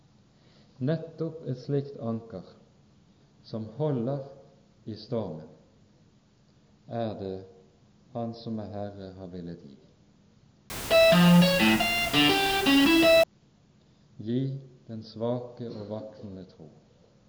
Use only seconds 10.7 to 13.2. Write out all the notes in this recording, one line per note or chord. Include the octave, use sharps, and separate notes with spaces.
E5
F3
C#5
A2
F5
D3
G4
C#4
E4
E5